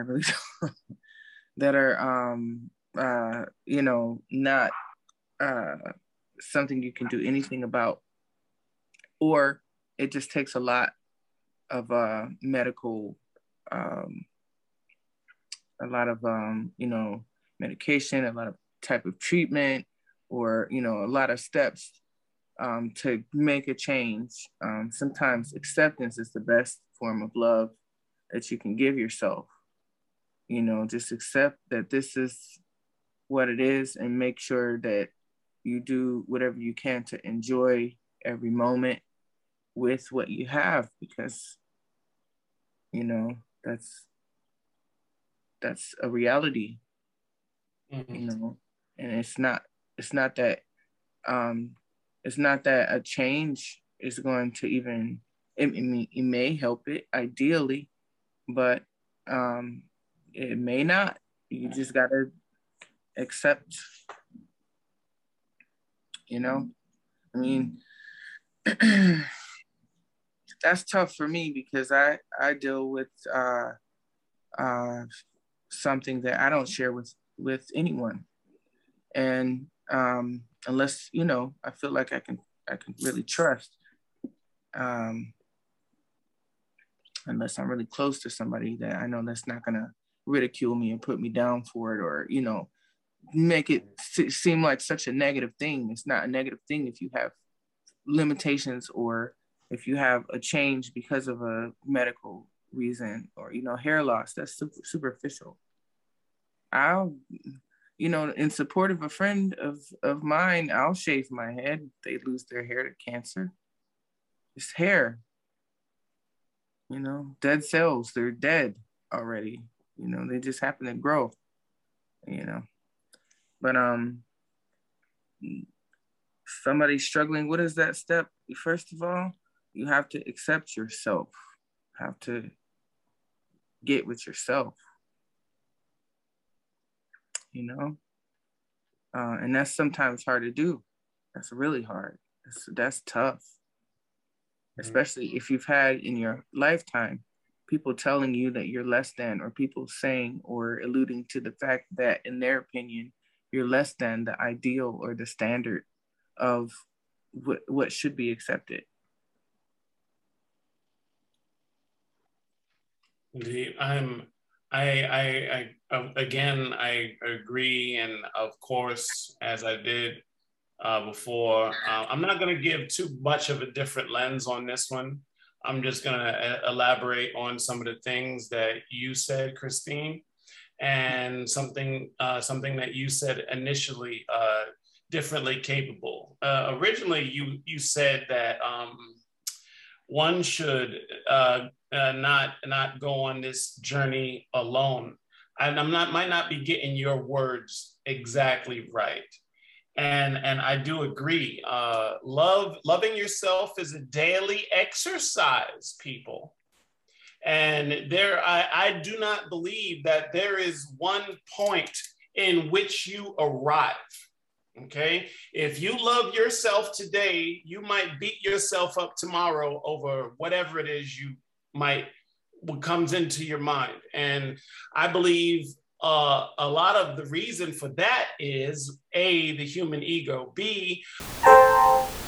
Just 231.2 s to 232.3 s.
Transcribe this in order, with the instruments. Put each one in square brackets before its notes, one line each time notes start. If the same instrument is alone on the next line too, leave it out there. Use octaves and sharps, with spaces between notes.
[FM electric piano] A4 C5 G5 A5 A#5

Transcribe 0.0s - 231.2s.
I really don't. that are um uh you know not uh something you can do anything about or it just takes a lot of uh medical um a lot of um you know medication a lot of type of treatment or you know a lot of steps um, to make a change. Um, sometimes acceptance is the best form of love that you can give yourself. You know, just accept that this is what it is and make sure that you do whatever you can to enjoy every moment with what you have because you know that's that's a reality mm-hmm. you know and it's not it's not that um it's not that a change is going to even it, it, it may help it ideally but um it may not. You just gotta accept you know? I mean that's tough for me because i i deal with uh uh something that i don't share with with anyone. And um unless you know I feel like I can I can really trust. Um, unless I'm really close to somebody that I know that's not gonna ridicule me and put me down for it, or you know, make it seem like such a negative thing. It's not a negative thing if you have limitations or if you have a change because of a medical reason or you know hair loss. That's super, superficial. I'll you know, in support of a friend of, of mine, I'll shave my head. They lose their hair to cancer. It's hair. You know, dead cells, they're dead already. You know, they just happen to grow. You know. But um somebody struggling, what is that step? First of all, you have to accept yourself. Have to get with yourself you know? Uh, and that's sometimes hard to do. That's really hard. That's, that's tough, mm-hmm. especially if you've had in your lifetime people telling you that you're less than, or people saying or alluding to the fact that, in their opinion, you're less than the ideal or the standard of what, what should be accepted. I'm I, I, I uh, again, I agree, and of course, as I did uh, before, uh, I'm not going to give too much of a different lens on this one. I'm just going to uh, elaborate on some of the things that you said, Christine, and something uh, something that you said initially, uh, differently capable. originally, you you said that. Um, one should uh, not not go on this journey alone. and I'm not might not be getting your words exactly right. And and I do agree. Uh, love loving yourself is a daily exercise, people. And there, I, I do not believe that there is one point in which you arrive. Okay. If you love yourself today, you might beat yourself up tomorrow over whatever it is you might what comes into your mind. And I believe uh, a lot of the reason for that is a the human ego b